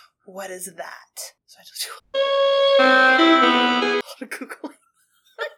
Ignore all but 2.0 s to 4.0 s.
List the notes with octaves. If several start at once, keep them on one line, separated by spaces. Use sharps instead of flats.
C#5
C4
E4
B3
G#4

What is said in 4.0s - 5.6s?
do a lot of Googling.